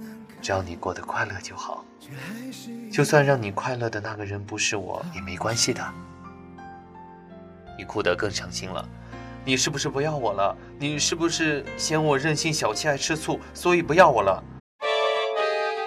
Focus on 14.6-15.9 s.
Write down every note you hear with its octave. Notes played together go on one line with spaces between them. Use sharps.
A4 C#5 D5 E5 F5 A5 B5 D6
G4 G#4 D#5 G5 D#6